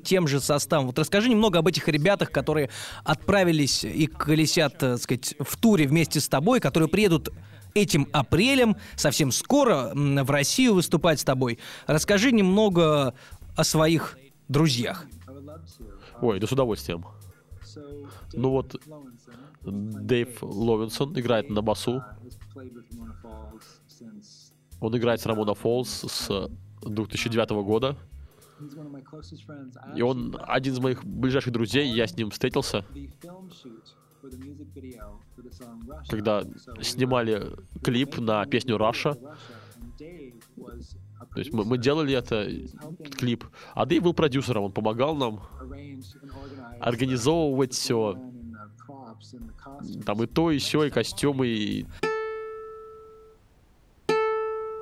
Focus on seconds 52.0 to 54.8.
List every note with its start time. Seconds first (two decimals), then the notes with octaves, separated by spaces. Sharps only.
52.03 A4
54.09 A4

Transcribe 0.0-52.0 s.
тем же составом. Вот расскажи немного об этих ребятах, которые отправились и колесят, э, так сказать, в туре вместе с тобой, которые приедут этим апрелем, совсем скоро, в Россию выступать с тобой. Расскажи немного о своих друзьях. Ой, да с удовольствием. Ну вот, Дэйв Ловинсон играет на басу. Он играет с Рамона Фолс с 2009 года. И он один из моих ближайших друзей, я с ним встретился. Когда снимали клип на песню a То есть мы, мы делали это, клип. А Дэйв был продюсером, он помогал нам организовывать все. Там и то, и все, и костюмы, и...